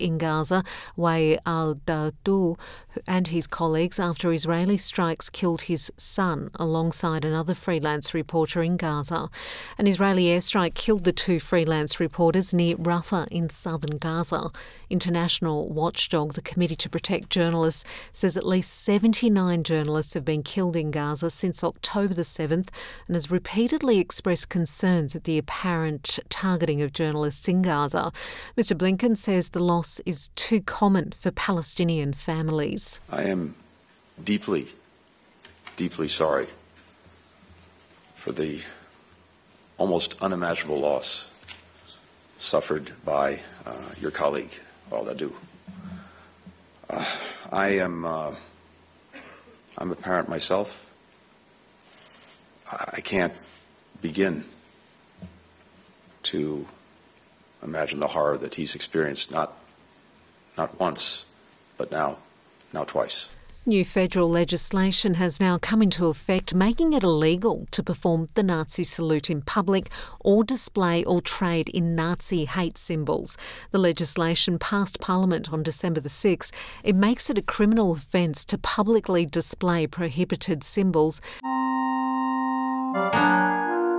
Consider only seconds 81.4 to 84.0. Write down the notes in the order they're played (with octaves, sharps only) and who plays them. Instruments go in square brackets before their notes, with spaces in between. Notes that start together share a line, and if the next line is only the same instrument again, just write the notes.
[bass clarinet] C4 [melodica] A#5
[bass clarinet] F#3 [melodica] G3 D5 F5
[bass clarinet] F#3 [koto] A#3 B3 D4 [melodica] G#5
[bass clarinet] F4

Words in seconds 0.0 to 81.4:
in Gaza, Wael al-Dahdouh, and his colleagues after Israeli strikes killed his son alongside another freelance reporter in Gaza. An Israeli airstrike killed the two freelance reporters near Rafah in southern Gaza. International watchdog, the Committee to Protect Journalists, says at least 79 journalists have been killed in Gaza since October the 7th and has repeatedly expressed concerns at the apparent targeting of journalists in Gaza. Mr. Blinken says the loss is too common for Palestinian families. I am deeply, deeply sorry for the almost unimaginable loss suffered by uh, your colleague, Al-Dahdouh. Uh, I am, uh, I'm a parent myself. I can't begin to imagine the horror that he's experienced not not once, but now, now twice. New federal legislation has now come into effect, making it illegal to perform the Nazi salute in public or display or trade in Nazi hate symbols. The legislation passed Parliament on December the 6th. It makes it a criminal offence to publicly display prohibited symbols